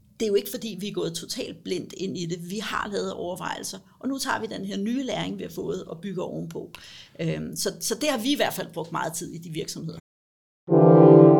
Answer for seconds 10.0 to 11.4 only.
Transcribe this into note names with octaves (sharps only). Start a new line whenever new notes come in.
D3 E3 F3 A#3 G4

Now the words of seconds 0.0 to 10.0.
det er jo ikke fordi, vi er gået totalt blindt ind i det. Vi har lavet overvejelser, og nu tager vi den her nye læring, vi har fået, og bygger ovenpå. Øhm, så, så det har vi i hvert fald brugt meget tid i de virksomheder,